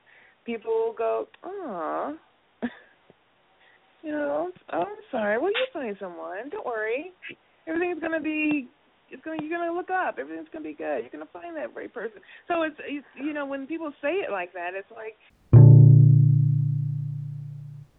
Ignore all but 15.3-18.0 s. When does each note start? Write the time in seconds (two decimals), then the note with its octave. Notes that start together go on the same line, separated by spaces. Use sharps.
15.53 A#2 D3